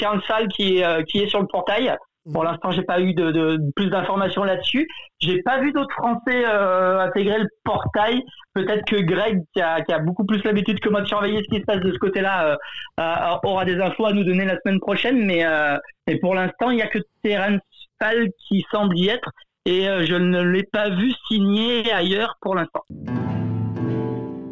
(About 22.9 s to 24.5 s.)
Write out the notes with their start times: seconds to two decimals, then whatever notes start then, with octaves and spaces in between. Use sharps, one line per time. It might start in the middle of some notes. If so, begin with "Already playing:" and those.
Already playing: F2 D3 A3
23.08 B2
23.16 A2 D3 F3 B3
23.76 B2 G3 C4 E4 A4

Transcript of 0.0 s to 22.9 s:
Salle qui, qui est sur le portail. Pour l'instant, j'ai pas eu de, de plus d'informations là-dessus. J'ai pas vu d'autres Français euh, intégrer le portail. Peut-être que Greg, qui a, qui a beaucoup plus l'habitude que moi de surveiller ce qui se passe de ce côté-là, euh, euh, aura des infos à nous donner la semaine prochaine. Mais, euh, mais pour l'instant, il y a que Terence Fall qui semble y être et euh, je ne l'ai pas vu signer ailleurs pour l'instant.